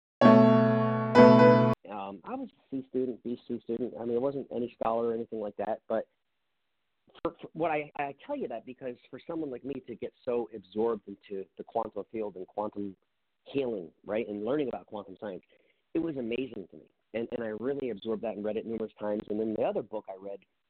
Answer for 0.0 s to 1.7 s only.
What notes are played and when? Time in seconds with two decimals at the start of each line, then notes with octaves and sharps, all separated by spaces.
0.21 B2 A3 C#5
1.15 B2 A3 B4
1.39 B4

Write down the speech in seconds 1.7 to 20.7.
Um, I was a C student, B C student. I mean, I wasn't any scholar or anything like that. But for, for what I, I tell you that because for someone like me to get so absorbed into the quantum field and quantum healing, right, and learning about quantum science, it was amazing to me. And, and I really absorbed that and read it numerous times. And then the other book I read,